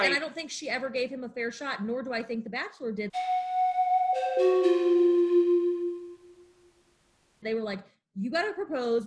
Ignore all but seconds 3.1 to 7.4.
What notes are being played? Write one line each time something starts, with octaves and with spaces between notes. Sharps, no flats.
F#5
C5
F#4
F4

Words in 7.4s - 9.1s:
They were like, you got to propose.